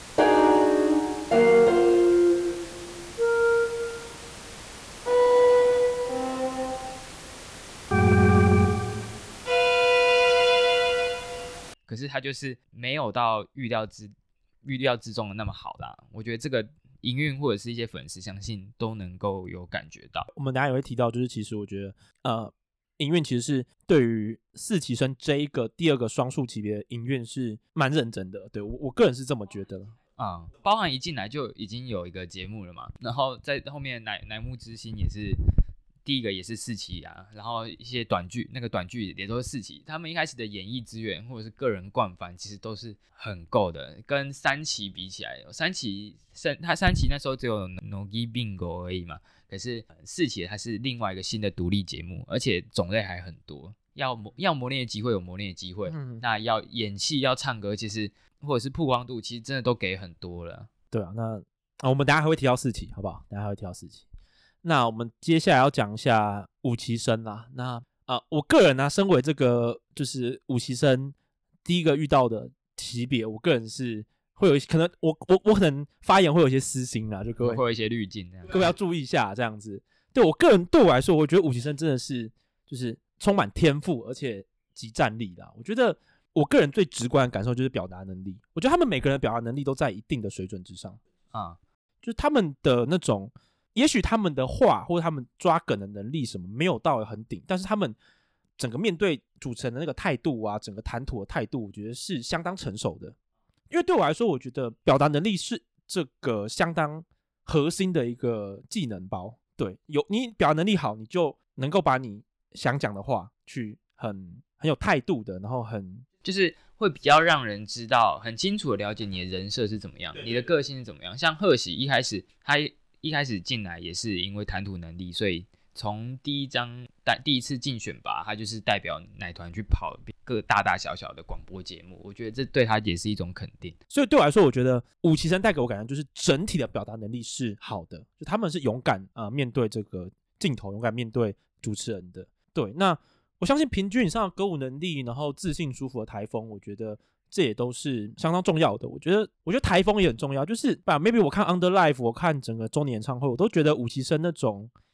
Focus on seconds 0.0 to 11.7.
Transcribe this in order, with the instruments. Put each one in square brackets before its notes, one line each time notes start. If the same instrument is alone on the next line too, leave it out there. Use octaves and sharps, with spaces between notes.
[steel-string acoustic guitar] D4 D#4 F#4 G#4 D5
D#2 F#3 A#3 F5
F4 C5
[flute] A#4
[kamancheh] B4
C4
[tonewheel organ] F#2 A2 G#3 F#4 G5 D6
[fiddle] B4 F5